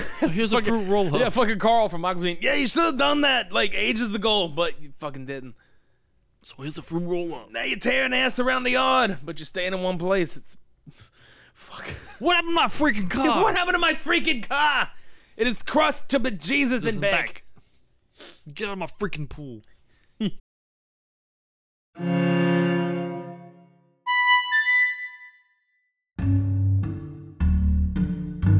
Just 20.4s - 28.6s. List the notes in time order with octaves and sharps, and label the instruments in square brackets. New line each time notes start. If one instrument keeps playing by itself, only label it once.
[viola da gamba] C#3 F3
[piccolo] B5
A6
B6
[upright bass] G2 C#3
D3 E4
D1 A3
D3 F3
G2 D#3